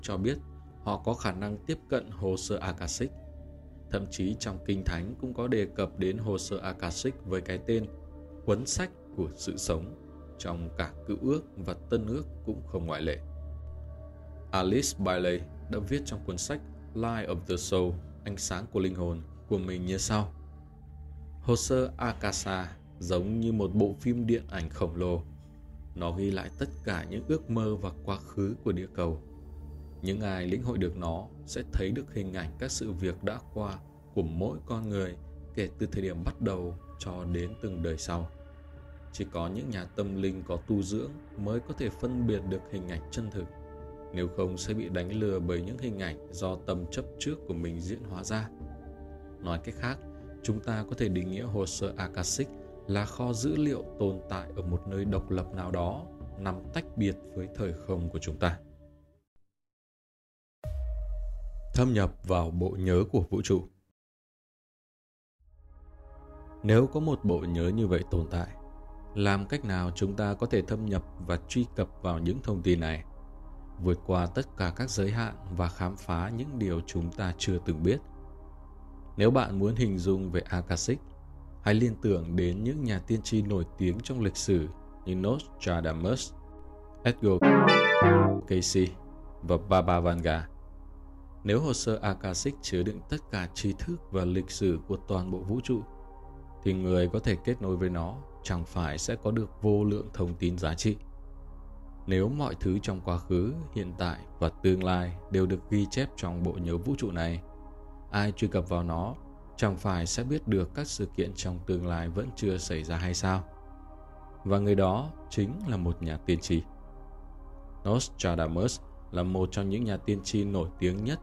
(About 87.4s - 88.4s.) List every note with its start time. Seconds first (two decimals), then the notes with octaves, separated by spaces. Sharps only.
87.41 C#3 F3 G3 G#3 C#4
87.66 A4 B4 D5 A5 D6 A6
88.02 G2 E3 F4